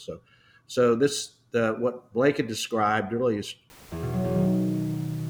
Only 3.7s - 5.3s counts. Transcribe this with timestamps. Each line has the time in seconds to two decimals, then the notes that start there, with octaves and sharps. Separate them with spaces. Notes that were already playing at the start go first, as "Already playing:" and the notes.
3.91 E2
4.02 B2
4.13 F#3
4.24 E2
4.35 D#3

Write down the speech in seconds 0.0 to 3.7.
So, so this the, what Blake had described really is,